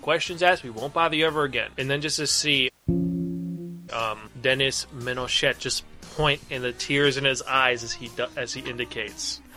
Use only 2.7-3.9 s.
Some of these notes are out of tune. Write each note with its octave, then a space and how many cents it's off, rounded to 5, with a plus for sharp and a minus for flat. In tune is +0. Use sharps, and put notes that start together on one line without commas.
F3 -20 C#4 -10